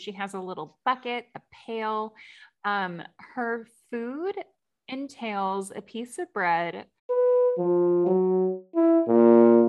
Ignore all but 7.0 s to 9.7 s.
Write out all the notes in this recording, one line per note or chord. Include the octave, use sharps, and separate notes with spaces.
B4
F3
F#3
E4
A#2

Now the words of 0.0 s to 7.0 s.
She has a little bucket, a pail. Um, her food entails a piece of bread,